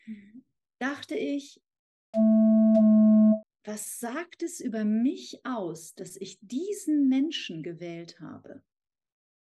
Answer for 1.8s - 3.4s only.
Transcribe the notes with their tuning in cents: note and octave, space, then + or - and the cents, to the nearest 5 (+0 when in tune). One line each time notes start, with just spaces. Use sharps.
A3 -5
A3 -35